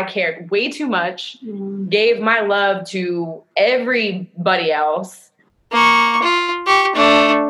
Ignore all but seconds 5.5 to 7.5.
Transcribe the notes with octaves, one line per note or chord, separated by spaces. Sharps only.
A#3 C#6
F4
G4 C#6
A3 D4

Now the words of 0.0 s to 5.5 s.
cared way too much, Mm, gave my love to everybody else.